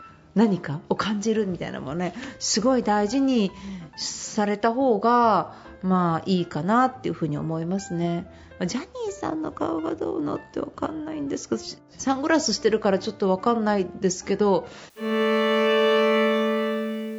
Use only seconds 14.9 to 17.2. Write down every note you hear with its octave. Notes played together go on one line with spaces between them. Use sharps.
A3 D5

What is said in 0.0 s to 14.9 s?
何かを感じるみたいなものね。すごい大事にされた方がまあいいかなっていうふに思いますね。ジャニーさんの顔がどうのってわかんないんですけど、サングラスしてるからちょっとわかんないですけど、